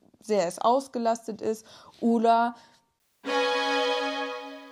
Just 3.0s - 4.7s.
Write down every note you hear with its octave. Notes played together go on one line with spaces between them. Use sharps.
C#4 B4 D#5 G#5